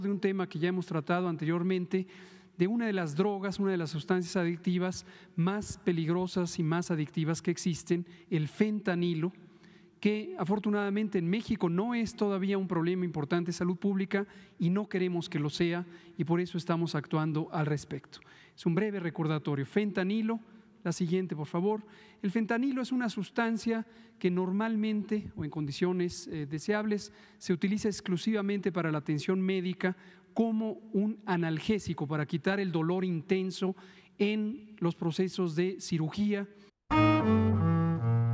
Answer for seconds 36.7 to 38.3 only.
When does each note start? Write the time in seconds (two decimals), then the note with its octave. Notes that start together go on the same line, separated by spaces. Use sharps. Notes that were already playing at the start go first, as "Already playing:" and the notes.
36.91 A2 D#4
37.24 G2 A3
37.57 E3
38.02 A#2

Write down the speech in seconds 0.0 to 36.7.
de un tema que ya hemos tratado anteriormente, de una de las drogas, una de las sustancias adictivas más peligrosas y más adictivas que existen, el fentanilo, que afortunadamente en México no es todavía un problema importante de salud pública y no queremos que lo sea y por eso estamos actuando al respecto. Es un breve recordatorio. Fentanilo, la siguiente por favor. El fentanilo es una sustancia que normalmente o en condiciones eh, deseables se utiliza exclusivamente para la atención médica como un analgésico para quitar el dolor intenso en los procesos de cirugía